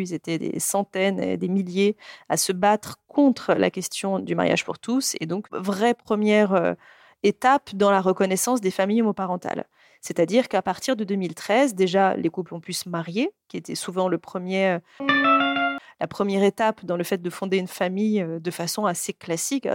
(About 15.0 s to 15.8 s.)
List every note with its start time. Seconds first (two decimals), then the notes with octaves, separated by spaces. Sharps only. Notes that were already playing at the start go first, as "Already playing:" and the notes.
Already playing: C#4
15.09 D5
15.24 E5
15.40 F5
15.56 F5